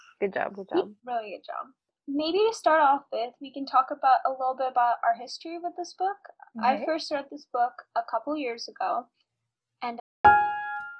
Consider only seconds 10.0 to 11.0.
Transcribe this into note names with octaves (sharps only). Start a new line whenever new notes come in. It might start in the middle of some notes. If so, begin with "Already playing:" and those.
G#5 F6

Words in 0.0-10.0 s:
Good job. Good job. Really good job. Maybe to start off with, we can talk about a little bit about our history with this book. Right. I first read this book a couple years ago, and